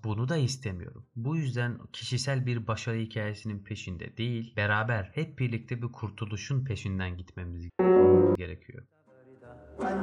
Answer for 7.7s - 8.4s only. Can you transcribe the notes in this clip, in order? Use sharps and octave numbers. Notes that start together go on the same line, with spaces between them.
F#3
G2
F3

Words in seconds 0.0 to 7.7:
Bunu da istemiyorum. Bu yüzden kişisel bir başarı hikayesinin peşinde değil, beraber hep birlikte bir kurtuluşun peşinden gitmemiz